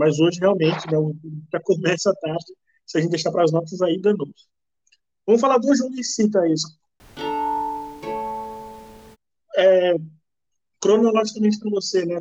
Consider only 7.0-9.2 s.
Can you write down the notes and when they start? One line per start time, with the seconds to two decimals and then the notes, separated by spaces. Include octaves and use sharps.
7.17 D4 A4 A#5
8.03 A3 C#5